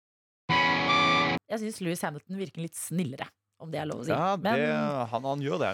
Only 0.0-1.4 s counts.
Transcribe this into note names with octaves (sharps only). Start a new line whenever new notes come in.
E2 C#4 B5
D6